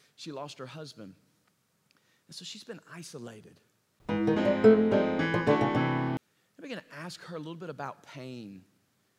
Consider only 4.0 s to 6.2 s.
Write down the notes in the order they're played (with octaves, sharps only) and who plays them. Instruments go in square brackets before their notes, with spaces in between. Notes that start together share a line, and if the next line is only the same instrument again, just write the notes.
[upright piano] G#2 [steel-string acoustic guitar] E3
[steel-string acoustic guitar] D#3
[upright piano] F3 G#3 C4 D#4
[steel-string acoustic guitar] G3
[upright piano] G#2 [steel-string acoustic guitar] A3
[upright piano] F3 G#3 C4 D#4 [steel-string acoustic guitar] G3
[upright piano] E3
[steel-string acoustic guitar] F3
[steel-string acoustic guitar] D3 [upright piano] A3 D4 F#4
[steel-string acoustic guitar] C#3
[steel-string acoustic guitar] C3 [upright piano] E3